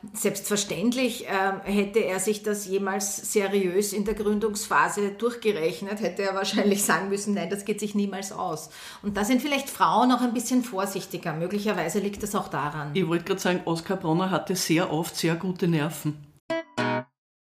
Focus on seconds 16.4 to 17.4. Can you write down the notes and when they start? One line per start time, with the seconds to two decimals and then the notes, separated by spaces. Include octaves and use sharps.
16.50 E4
16.78 B2 G#3 D#4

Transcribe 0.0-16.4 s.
selbstverständlich äh, hätte er sich das jemals seriös in der Gründungsphase durchgerechnet, hätte er wahrscheinlich sagen müssen, nein, das geht sich niemals aus. Und da sind vielleicht Frauen noch ein bisschen vorsichtiger. Möglicherweise liegt das auch daran. Ich wollte gerade sagen, Oskar Bronner hatte sehr oft sehr gute Nerven.